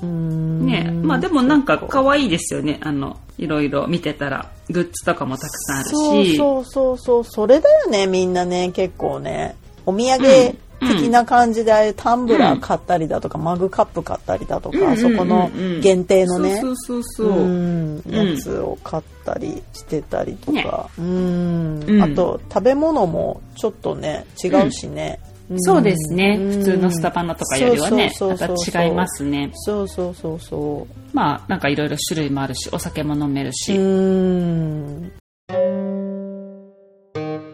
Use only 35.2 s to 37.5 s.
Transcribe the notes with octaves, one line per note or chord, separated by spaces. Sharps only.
F#3
G3
D#3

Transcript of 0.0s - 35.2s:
うん。ねまあでもなんか可愛いですよね。あのいろいろ見てたらグッズとかもたくさんあるそうしそうそうそう。それだよねみんなね結構ね。お土産的な感じでああいうタンブラー買ったりだとか、マグカップ買ったりだとか、そこの限定のねそうそうそうやつを買ったりしてたりとね。か、うん。うん。あと食べ物もちょっとね違うしね、そうですね、うん。普通のスタバのとかよりはねまた違いますね。そうそうそうそまあなんかいろいろ種類もあるしお酒も飲めるし、ううん。